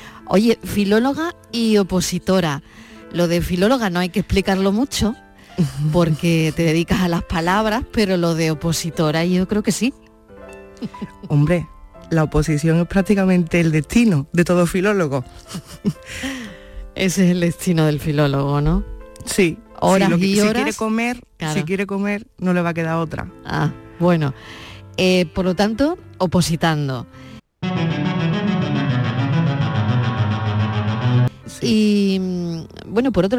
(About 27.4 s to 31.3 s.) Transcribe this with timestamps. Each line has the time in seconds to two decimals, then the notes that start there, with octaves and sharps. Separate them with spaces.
27.63 F#3
27.77 E3
27.90 D3
28.05 F#3
28.19 E3
28.33 G#3
28.47 F#3
28.62 D3
28.75 C#3
28.89 B2
29.04 A2
29.18 C#3
29.32 E3
29.46 C#3
29.61 A2
29.74 G#2
29.88 B2
30.03 A2
30.17 G#2
30.31 A2
30.46 G#2
30.59 A2
30.73 G#2
30.87 A2
31.01 B2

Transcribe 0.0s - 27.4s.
Oye, filóloga y opositora. Lo de filóloga no hay que explicarlo mucho porque te dedicas a las palabras, pero lo de opositora yo creo que sí. Hombre, la oposición es prácticamente el destino de todo filólogo. Ese es el destino del filólogo, ¿no? Sí. Horas si, lo que- y si horas. quiere comer, Claro. si quiere comer, no le va a quedar otra. Ah, bueno. Eh, por lo tanto, opositando.